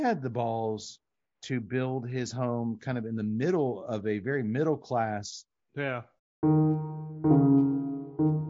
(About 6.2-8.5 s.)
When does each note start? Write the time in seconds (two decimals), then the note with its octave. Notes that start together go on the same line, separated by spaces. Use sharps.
6.43 D#3
7.24 D#3
7.30 C#3
8.19 D#3